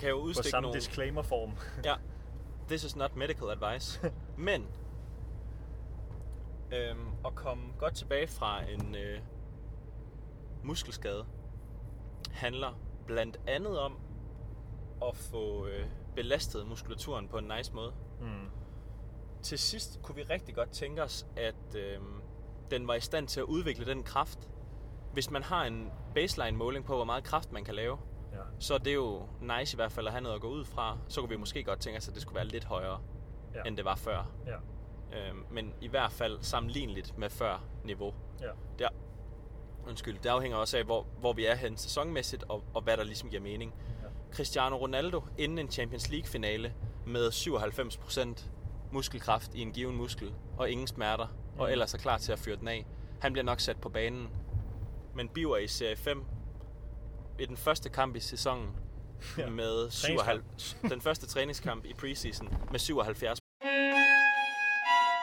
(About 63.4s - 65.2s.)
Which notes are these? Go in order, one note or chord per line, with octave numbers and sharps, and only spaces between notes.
C#4
G#5
G#5
F5 B5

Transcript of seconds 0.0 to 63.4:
kan jo på udstikke samme nogle... disclaimer-form. Ja, this is not medical advice. Men øhm, at komme godt tilbage fra en øh, muskelskade handler blandt andet om at få øh, belastet muskulaturen på en nice måde. Mm. Til sidst kunne vi rigtig godt tænke os, at øh, den var i stand til at udvikle den kraft. Hvis man har en baseline-måling på, hvor meget kraft man kan lave, Ja. så er det jo nice i hvert fald at have noget at gå ud fra. Så kunne vi måske godt tænke os, at det skulle være lidt højere, Ja. end det var før. Ja. Øhm, men i hvert fald sammenligneligt med før niveau. Ja. Der, undskyld, det afhænger også af, hvor, hvor vi er hen sæsonmæssigt, og, og hvad der ligesom giver mening. Ja. Cristiano Ronaldo inden en Champions League-finale med 97% muskelkraft i en given muskel, og ingen smerter, og Mm. ellers er klar til at fyre den af. Han bliver nok sat på banen men Biver i serie 5 i den første kamp i sæsonen Ja. ja. med 77, den første træningskamp i preseason med 77